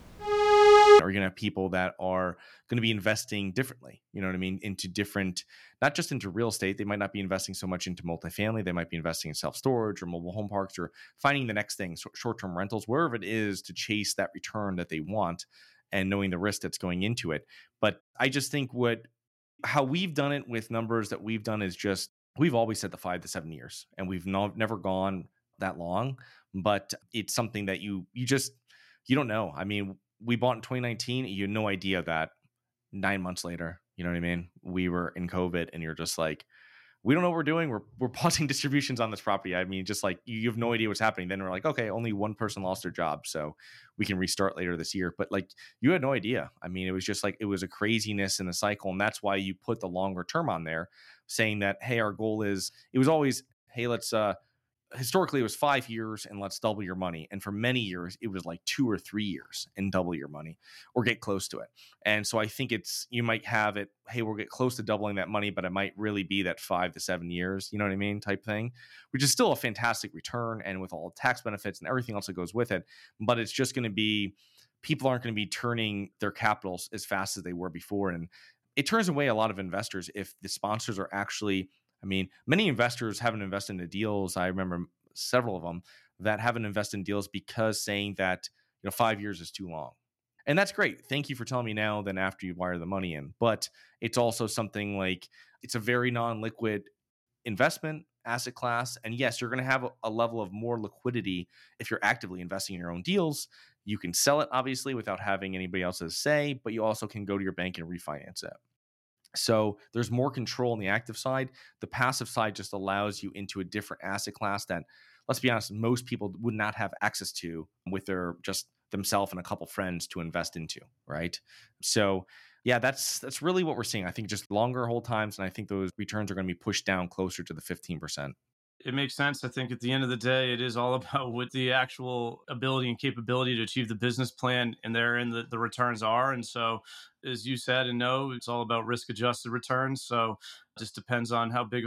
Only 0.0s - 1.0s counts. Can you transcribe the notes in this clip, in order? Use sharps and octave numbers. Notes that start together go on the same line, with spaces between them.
G#4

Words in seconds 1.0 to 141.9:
Or you're going to have people that are going to be investing differently, you know what I mean? Into different, not just into real estate. They might not be investing so much into multifamily. They might be investing in self storage or mobile home parks or finding the next thing, short term rentals, wherever it is to chase that return that they want and knowing the risk that's going into it. But I just think what, how we've done it with numbers that we've done is just we've always said the five to seven years and we've no, never gone that long, but it's something that you you just you don't know. I mean, we bought in 2019, you had no idea that nine months later, you know what I mean? We were in COVID, and you're just like, we don't know what we're doing. We're we're pausing distributions on this property. I mean, just like you have no idea what's happening. Then we're like, okay, only one person lost their job, so we can restart later this year. But like you had no idea. I mean, it was just like it was a craziness in the cycle, and that's why you put the longer term on there, saying that hey, our goal is. It was always hey, let's uh historically it was five years and let's double your money. And for many years, it was like two or three years and double your money or get close to it. And so I think it's, you might have it, hey, we'll get close to doubling that money, but it might really be that five to seven years, you know what I mean? Type thing, which is still a fantastic return and with all the tax benefits and everything else that goes with it. But it's just going to be, people aren't going to be turning their capitals as fast as they were before. And it turns away a lot of investors if the sponsors are actually I mean, many investors haven't invested in deals. I remember several of them that haven't invested in deals because saying that you know five years is too long. And that's great. Thank you for telling me now than after you wire the money in. But it's also something like it's a very non-liquid investment asset class. And yes, you're going to have a, level of more liquidity if you're actively investing in your own deals. You can sell it obviously without having anybody else's say, but you also can go to your bank and refinance it. So there's more control on the active side. The passive side just allows you into a different asset class that, let's be honest, most people would not have access to with their just themselves and a couple friends to invest into, right? So yeah, that's that's really what we're seeing. I think just longer hold times, and I think those returns are going to be pushed down closer to the 15% it makes sense. I think at the end of the day, it is all about what the actual ability and capability to achieve the business plan and therein the, the returns are. And so, as you said and know, it's all about risk adjusted returns. So it just depends on how big